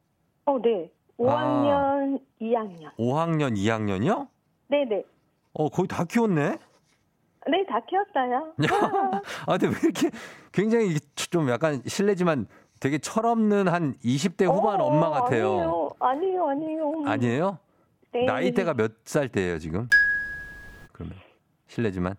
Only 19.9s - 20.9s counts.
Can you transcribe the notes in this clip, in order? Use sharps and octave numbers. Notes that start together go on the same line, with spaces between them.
G#6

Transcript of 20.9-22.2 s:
그러면. 실례지만.